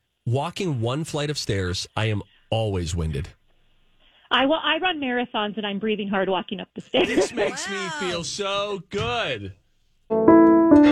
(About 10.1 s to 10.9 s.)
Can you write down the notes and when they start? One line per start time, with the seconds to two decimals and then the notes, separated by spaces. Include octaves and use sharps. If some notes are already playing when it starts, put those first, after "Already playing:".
Already playing: F#2 E3 A3
10.28 E4
10.71 D4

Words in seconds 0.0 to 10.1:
Walking one flight of stairs, I am always winded. I well, I run marathons and I'm breathing hard walking up the stairs. This makes me feel so good.